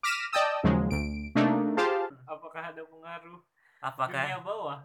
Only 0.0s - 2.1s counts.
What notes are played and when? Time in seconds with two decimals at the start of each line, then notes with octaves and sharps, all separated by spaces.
0.03 D6 F6 A#6 B6 D#7 E7
0.33 D5 D#5 G5 A5 D#6 E6
0.63 D#2 C#3 F3 F#3 G#3
0.91 D2 D7
1.35 C3 A3 A#3 D4 D#4
1.77 F4 G4 G#4 C5 F5 A5